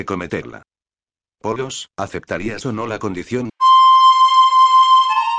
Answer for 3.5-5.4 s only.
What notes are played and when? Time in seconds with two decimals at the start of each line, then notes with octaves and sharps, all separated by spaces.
3.60 C6
5.08 A5
5.15 A#5